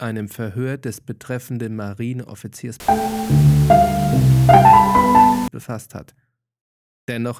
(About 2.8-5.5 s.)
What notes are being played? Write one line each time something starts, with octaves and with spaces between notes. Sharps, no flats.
A3 G5
D2
G3 F5
C2
F5
G3 G5
A5
B5
B3 B5
A5